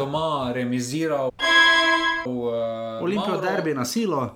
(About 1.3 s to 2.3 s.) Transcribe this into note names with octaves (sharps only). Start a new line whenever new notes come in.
E4 C6 G#6